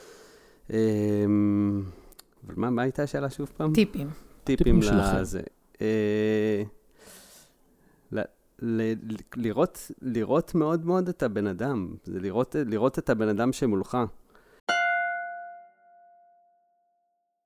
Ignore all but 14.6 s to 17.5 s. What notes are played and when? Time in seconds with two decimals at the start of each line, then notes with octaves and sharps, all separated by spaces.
14.69 F5 F#6